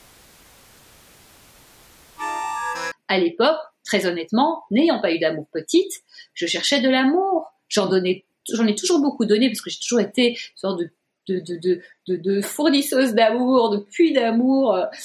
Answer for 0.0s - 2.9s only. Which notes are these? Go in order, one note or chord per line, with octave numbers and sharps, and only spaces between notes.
D#4 F4 G#4 A5 A#5 D6
G5
B4 G#6
E3 C4